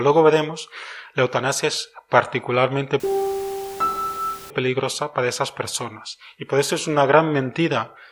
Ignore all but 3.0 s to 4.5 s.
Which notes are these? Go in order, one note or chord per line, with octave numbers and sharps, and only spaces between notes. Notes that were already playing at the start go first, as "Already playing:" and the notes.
G4
E6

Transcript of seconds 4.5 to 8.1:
peligrosa para esas personas. Y por eso es una gran mentira